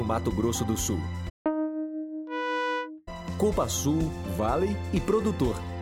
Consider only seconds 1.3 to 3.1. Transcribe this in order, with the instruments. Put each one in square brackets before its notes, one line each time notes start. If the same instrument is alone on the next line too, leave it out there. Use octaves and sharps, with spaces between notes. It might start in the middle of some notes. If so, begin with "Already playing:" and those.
[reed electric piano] D#4
[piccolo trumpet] B4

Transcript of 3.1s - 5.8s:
Copa Sul, Vale e Produtor.